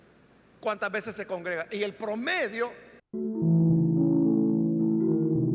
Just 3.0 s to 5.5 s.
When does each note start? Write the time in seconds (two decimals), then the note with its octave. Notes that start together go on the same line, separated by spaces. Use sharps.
3.13 A3 F#4
3.35 E4
3.42 E3
3.55 D#4
3.69 C#3
3.76 E4
3.96 C#4 E4
4.25 A3
4.52 E3
4.79 A3 E4
5.00 F#4
5.07 D#3
5.22 D#4
5.35 C3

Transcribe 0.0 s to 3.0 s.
¿cuántas veces se congrega? Y el promedio